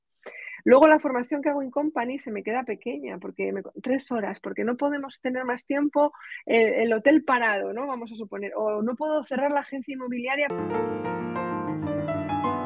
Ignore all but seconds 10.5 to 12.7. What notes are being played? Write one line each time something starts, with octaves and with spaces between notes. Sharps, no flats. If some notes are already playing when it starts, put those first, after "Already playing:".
Already playing: F3 A4
G#2
A#4
A#3 A4
G#2
F3 A#4
A#3
F3 C5
G#2
D#3
G2 D5
D#3
E5
G2
G2 G#5
B3 C6